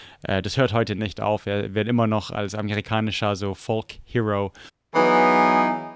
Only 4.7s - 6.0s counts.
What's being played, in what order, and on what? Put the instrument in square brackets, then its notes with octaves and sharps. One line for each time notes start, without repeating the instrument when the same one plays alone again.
[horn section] E3 F#3 B3 D#4 G#4